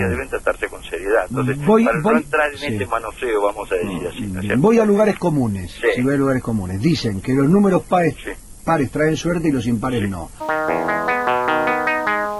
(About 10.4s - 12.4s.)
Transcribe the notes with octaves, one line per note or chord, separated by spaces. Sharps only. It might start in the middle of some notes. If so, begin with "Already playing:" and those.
Already playing: D#4
D#3
E2
G#3
B3
B2
D#3
B3
D#4
G#3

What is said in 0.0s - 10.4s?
serias deben tratarse con seriedad. Entonces, Voy- para voy- no entrar en sí. este manoseo, vamos a decir así, ¿no es cierto? Voy a lugares comunes, Sí. si voy a lugares comunes. Dicen que los números pares, Sí. pares traen suerte y los impares no.